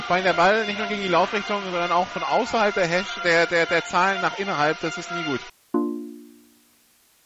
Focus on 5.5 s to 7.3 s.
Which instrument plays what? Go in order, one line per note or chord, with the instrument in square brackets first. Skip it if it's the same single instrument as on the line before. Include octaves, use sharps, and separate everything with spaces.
[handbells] A#3 D4 F4